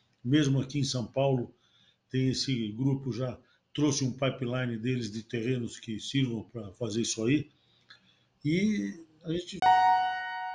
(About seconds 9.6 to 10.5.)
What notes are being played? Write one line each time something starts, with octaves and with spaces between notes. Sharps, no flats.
F#5 A#5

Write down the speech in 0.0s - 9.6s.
mesmo aqui em São Paulo, tem esse grupo já trouxe um pipeline deles de terrenos que sirvam para fazer isso aí. E a gente